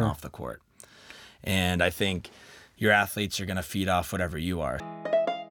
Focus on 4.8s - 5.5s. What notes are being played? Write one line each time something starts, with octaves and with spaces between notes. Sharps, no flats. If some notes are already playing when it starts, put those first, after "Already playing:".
Already playing: E3 G#3
D#5
E5
F5